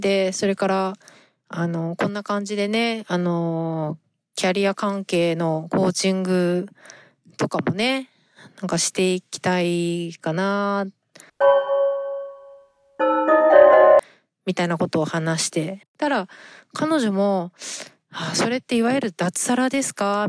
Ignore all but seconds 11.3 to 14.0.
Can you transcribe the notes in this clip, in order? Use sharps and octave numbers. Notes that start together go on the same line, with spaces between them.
C#5 G#5 B5 C#6
D#4 C5 A5 E6
E4 D#5 D#6
F#4 C#5 D5 E5 F5 G5
F#4 B4 C5 D#5 F#5 G#5